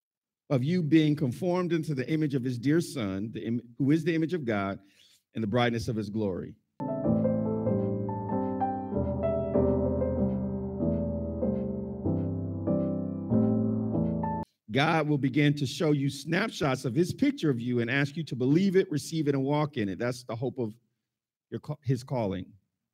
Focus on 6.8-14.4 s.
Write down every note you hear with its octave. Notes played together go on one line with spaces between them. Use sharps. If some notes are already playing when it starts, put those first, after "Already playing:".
Already playing: E1 E2 D3 C4 A5
E5
A1 A2 E3 C4 D5
C5
A4
A1 G2 G3 C5
A5
G2 G3 C4 A5
G5
E1 E2 C3 G3
E5
E1 E2 C3 G3 C4 D5
D5
C5
C5
C2 C3 G3
E1 E2 E3 A3
C2 C3 A3 C5
G1 G2 E3 C4
G2 E3 C4 D5
A1 A2 G3 C4
E2 E3 A3
A5